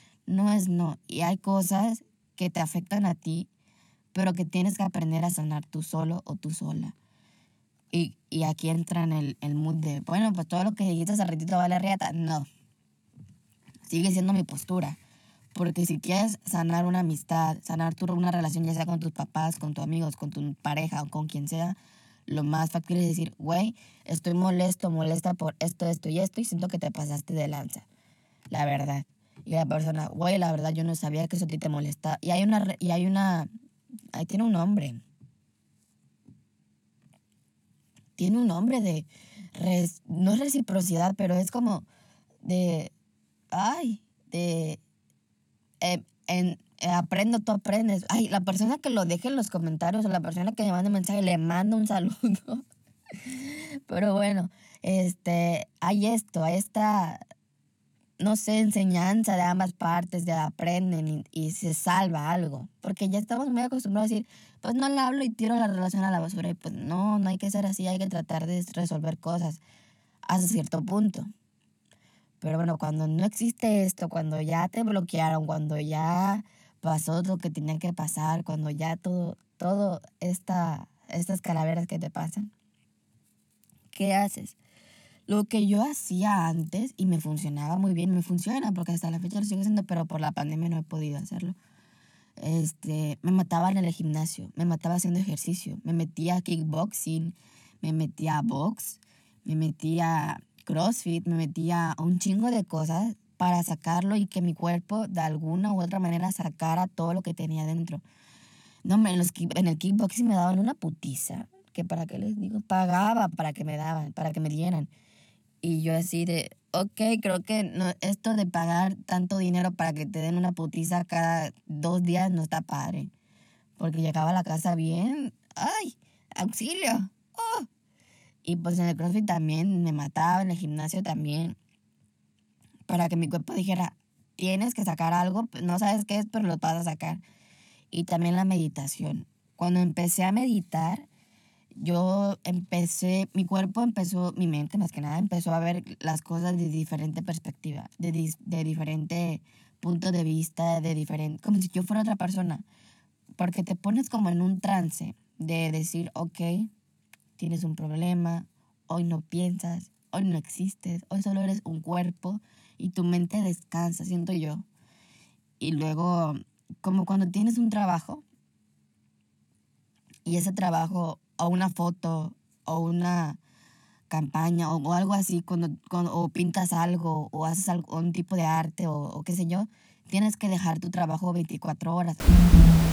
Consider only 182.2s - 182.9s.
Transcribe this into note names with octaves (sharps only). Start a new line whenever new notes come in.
F3
E3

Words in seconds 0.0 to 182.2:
no es no. Y hay cosas que te afectan a ti, pero que tienes que aprender a sanar tú solo o tú sola. Y, y aquí entra en el, el mood de, bueno, pues todo lo que dijiste hace ratito vale riata. No. Sigue siendo mi postura. Porque si quieres sanar una amistad, sanar tu, una relación, ya sea con tus papás, con tus amigos, con tu pareja o con quien sea, lo más fácil es decir, güey, estoy molesto, molesta por esto, esto y esto y siento que te pasaste de lanza. La verdad. Y la persona, güey, la verdad yo no sabía que eso a ti te molesta. Y hay una, y hay una, ahí tiene un nombre. Tiene un nombre de, no es reciprocidad, pero es como de, ay, de eh, en, aprendo, tú aprendes. Ay, la persona que lo deje en los comentarios o la persona que me manda un mensaje le manda un saludo. Pero bueno, este, hay esto, hay esta, no sé, enseñanza de ambas partes, de aprenden y, se salva algo. Porque ya estamos muy acostumbrados a decir, pues no le hablo y tiro la relación a la basura. Y pues no, no hay que ser así, hay que tratar de resolver cosas hasta cierto punto. Pero bueno, cuando no existe esto, cuando ya te bloquearon, cuando ya pasó lo que tenía que pasar, cuando ya todo, todo esta, estas calaveras que te pasan, ¿qué haces? Lo que yo hacía antes y me funcionaba muy bien, me funciona porque hasta la fecha lo sigo haciendo, pero por la pandemia no he podido hacerlo. Este, me mataba en el gimnasio, me mataba haciendo ejercicio, me metía a kickboxing, me metía a box, me metía CrossFit, me metía a un chingo de cosas para sacarlo y que mi cuerpo de alguna u otra manera sacara todo lo que tenía dentro. No, en, los, en el kickboxing me daban una putiza, que para qué les digo, pagaba para que me daban, para que me dieran. Y yo así de, ok, creo que no, esto de pagar tanto dinero para que te den una putiza cada dos días no está padre. Porque llegaba a la casa bien, ay, auxilio, oh, y pues en el CrossFit también me mataba, en el gimnasio también, para que mi cuerpo dijera, tienes que sacar algo, no sabes qué es, pero lo vas a sacar. Y también la meditación. Cuando empecé a meditar, yo empecé, mi cuerpo empezó, mi mente más que nada, empezó a ver las cosas de diferente perspectiva, de, de diferente punto de vista, de diferente, como si yo fuera otra persona. Porque te pones como en un trance de decir, ok, tienes un problema, hoy no piensas, hoy no existes, hoy solo eres un cuerpo y tu mente descansa, siento yo. Y luego, como cuando tienes un trabajo y ese trabajo o una foto o una campaña o, algo así, cuando, o pintas algo o haces algo, un tipo de arte o, o, qué sé yo, tienes que dejar tu trabajo 24 horas.